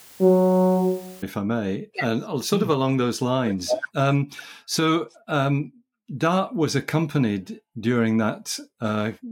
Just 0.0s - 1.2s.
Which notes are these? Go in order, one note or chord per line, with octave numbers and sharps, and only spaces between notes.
F#3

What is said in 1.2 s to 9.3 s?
if I may, and I'll- sort of along those lines. Um, so, um, DART was accompanied during that uh,